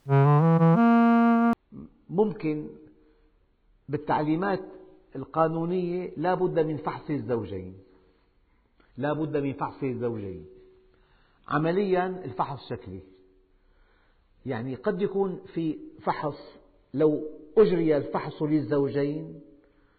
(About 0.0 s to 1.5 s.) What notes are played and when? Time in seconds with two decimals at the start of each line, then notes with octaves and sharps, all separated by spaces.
0.08 C#3
0.26 D3
0.43 E3
0.59 E3
0.76 A#3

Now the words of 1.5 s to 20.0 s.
ممكن بالتعليمات القانونية لا بد من فحص الزوجين. لا بد من فحص الزوجين. عمليا الفحص شكلي. يعني قد يكون في فحص لو أجري الفحص للزوجين